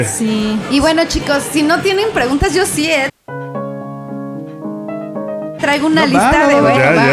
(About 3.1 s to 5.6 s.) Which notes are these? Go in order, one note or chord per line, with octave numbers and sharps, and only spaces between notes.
C#3 B4
G#3 C#4 C#5
C#3
G#3 C#4
D#3
G#3 D#4
D#3 E5
D#5
G#3 D#4 C#5
D#5
D#3 D#5